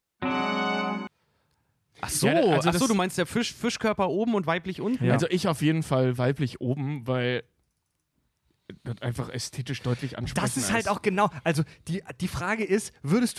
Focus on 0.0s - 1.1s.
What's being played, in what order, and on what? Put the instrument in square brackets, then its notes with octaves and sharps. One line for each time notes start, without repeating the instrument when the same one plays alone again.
[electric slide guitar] F#3 D4 [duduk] G#3 [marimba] C4 [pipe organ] F#5